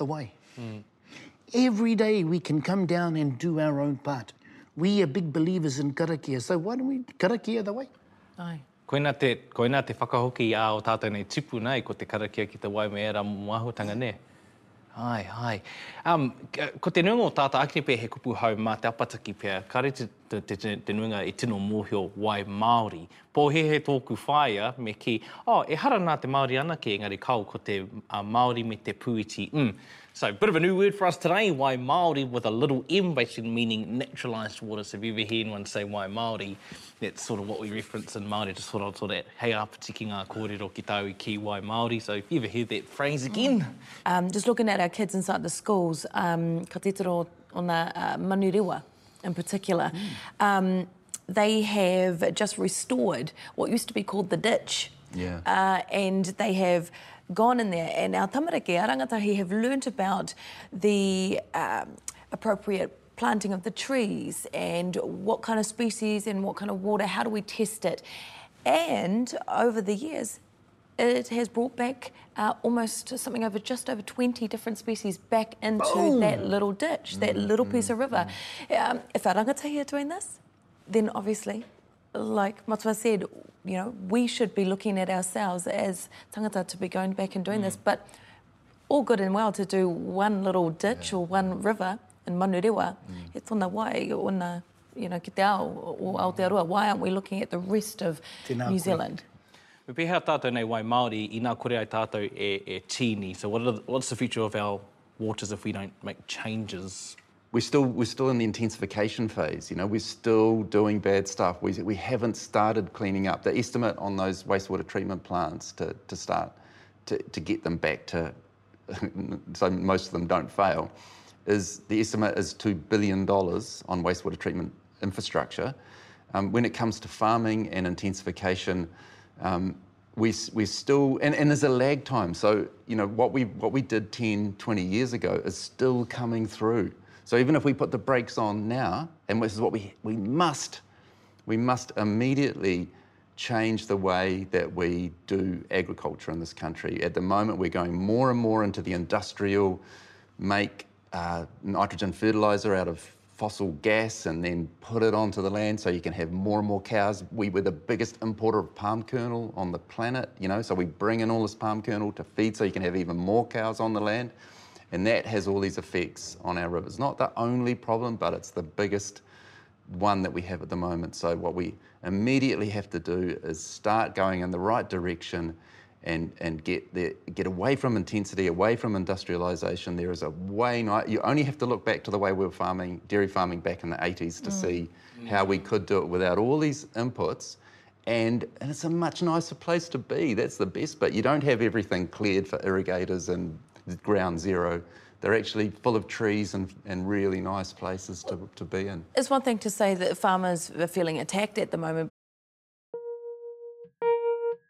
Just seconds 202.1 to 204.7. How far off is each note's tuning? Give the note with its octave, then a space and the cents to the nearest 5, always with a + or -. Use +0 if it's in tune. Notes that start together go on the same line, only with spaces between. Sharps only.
A#4 +25
A#4 +10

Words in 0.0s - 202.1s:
way. Mm. Every day we can come down and do our own part. We are big believers in karakia, so why don't we karakia the way? Aye. Koina te, koina te whakahoki a o tātou nei tipu nei ko te karakia ki te wai me era mahutanga ne. Ai, ai. Um, ko te nuinga o tāta akini pē he kupu hau mā te apataki pē, kare te, te, te, te nuinga i tino mōhio wai Māori. Pō he he tōku whaia me ki, oh, e hara nā te Māori ana ke engari kau ko te uh, Māori me te puiti. Mm. So, a bit of a new word for us today, wai Māori with a little M, basically meaning naturalised water. So, if you ever hear anyone say wai Māori, that's sort of what we reference in Māori, just sort of, sort of hei a tiki ngā kōrero ki tau i ki wai Māori. So, if you ever hear that phrase again. Um, just looking at our kids inside the schools, um, ka titaro on the uh, Manurewa in particular, mm. um, they have just restored what used to be called the ditch. Yeah. Uh, and they have gone in there, and our tamariki, our rangatahi, have learnt about the um, appropriate planting of the trees and what kind of species and what kind of water, how do we test it? And over the years, it has brought back uh, almost something over just over 20 different species back into Boom. that little ditch, that little piece of river. Um, if our rangatahi are doing this, then obviously, like Matua said, you know, we should be looking at ourselves as tangata to be going back and doing this. But all good and well to do one little ditch or one river in Manurewa. Mm. E tōna wai, ona, you know, ki te ao o Aotearoa. Why aren't we looking at the rest of Tēnā New. Zealand? Me pēhea tātou nei wai Māori i nā kore ai tātou e, e tīni. So what are the, what's the future of our waters if we don't make changes? We're still we're still in the intensification phase. You know, we're still doing bad stuff. We we haven't started cleaning up. The estimate on those wastewater treatment plants to to start to to get them back to so most of them don't fail is the estimate is two billion dollars on wastewater treatment infrastructure. Um, when it comes to farming and intensification. Um, we, we still, and, and there's a lag time. So, you know, what we, what we did 10, 20 years ago is still coming through. So even if we put the brakes on now, and this is what we, we must, we must immediately change the way that we do agriculture in this country. At the moment, we're going more and more into the industrial, make uh, nitrogen fertilizer out of fossil gas and then put it onto the land so you can have more and more cows. We were the biggest importer of palm kernel on the planet, you know, so we bring in all this palm kernel to feed so you can have even more cows on the land. And that has all these effects on our rivers. Not the only problem, but it's the biggest one that we have at the moment. So, what we immediately have to do is start going in the right direction and, and get, the, get away from intensity, away from industrialisation. There is a way, not, you only have to look back to the way we were farming, dairy farming back in the 80s to mm. see how we could do it without all these inputs. And, and it's a much nicer place to be. That's the best But You don't have everything cleared for irrigators and ground zero. They're actually full of trees and, and really nice places to, to be in. It's one thing to say that farmers are feeling attacked at the moment